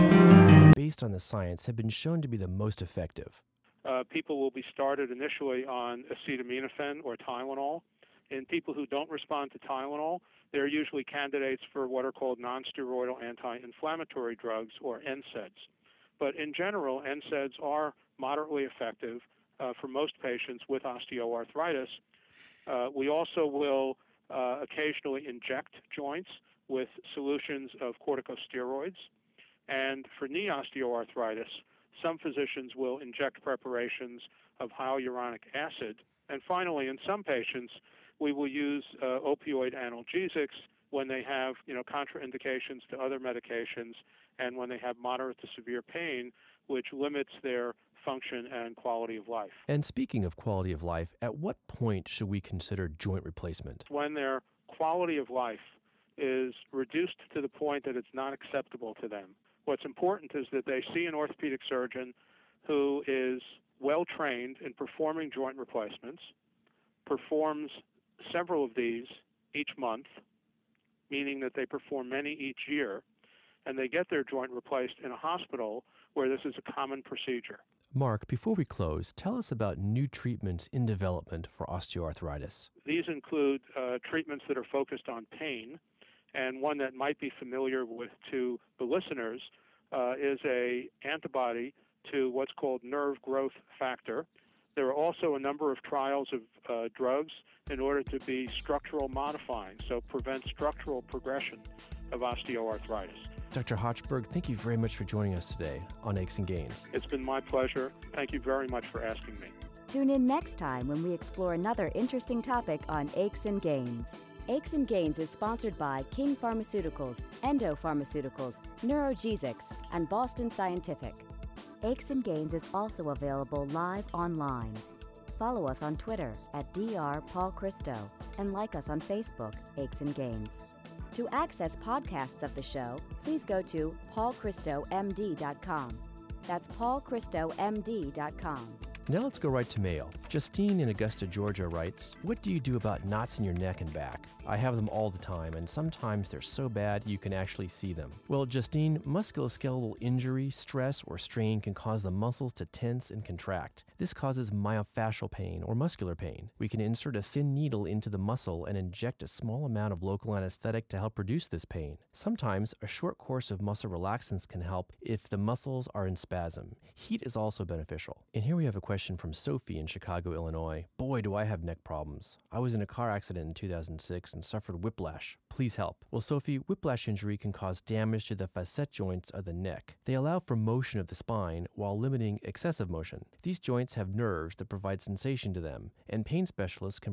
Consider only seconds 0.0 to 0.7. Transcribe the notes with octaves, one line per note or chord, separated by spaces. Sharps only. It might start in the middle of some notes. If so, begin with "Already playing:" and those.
Already playing: F3 D#4
G3
G2
D#3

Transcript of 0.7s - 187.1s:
based on the science, have been shown to be the most effective? Uh, people will be started initially on acetaminophen or Tylenol. In people who don't respond to Tylenol, they're usually candidates for what are called nonsteroidal anti-inflammatory drugs or NSAIDs. But in general, NSAIDs are moderately effective uh, for most patients with osteoarthritis. Uh, we also will uh, occasionally inject joints with solutions of corticosteroids. And for knee osteoarthritis, some physicians will inject preparations of hyaluronic acid. And finally, in some patients, we will use uh, opioid analgesics when they have, you know, contraindications to other medications and when they have moderate to severe pain, which limits their function and quality of life. And speaking of quality of life, at what point should we consider joint replacement? When their quality of life is reduced to the point that it's not acceptable to them. What's important is that they see an orthopedic surgeon who is well trained in performing joint replacements, performs several of these each month, meaning that they perform many each year, and they get their joint replaced in a hospital where this is a common procedure. Mark, before we close, tell us about new treatments in development for osteoarthritis. These include uh, treatments that are focused on pain, and one that might be familiar with to the listeners uh, is a antibody to what's called nerve growth factor. There are also a number of trials of uh, drugs in order to be structural modifying, so prevent structural progression of osteoarthritis. Dr. Hochberg, thank you very much for joining us today on Aches and Gains. It's been my pleasure. Thank you very much for asking me. Tune in next time when we explore another interesting topic on Aches and Gains. Aches and Gains is sponsored by King Pharmaceuticals, Endo Pharmaceuticals, NeurogesX, and Boston Scientific. Aches and Gains is also available live online. Follow us on Twitter at Dr. Paul Christo and like us on Facebook, Aches and Gains. To access podcasts of the show, please go to paulchristomd.com. That's paulchristomd.com. Now let's go right to mail. Justine in Augusta, Georgia writes, What do you do about knots in your neck and back? I have them all the time, and sometimes they're so bad you can actually see them. Well, Justine, musculoskeletal injury, stress, or strain can cause the muscles to tense and contract. This causes myofascial pain or muscular pain. We can insert a thin needle into the muscle and inject a small amount of local anesthetic to help reduce this pain. Sometimes a short course of muscle relaxants can help if the muscles are in spasm. Heat is also beneficial. And here we have a question from Sophie in Chicago, Illinois. Boy, do I have neck problems. I was in a car accident in 2006 and suffered whiplash. Please help. Well, Sophie, whiplash injury can cause damage to the facet joints of the neck. They allow for motion of the spine while limiting excessive motion. These joints have nerves that provide sensation to them, and pain specialists can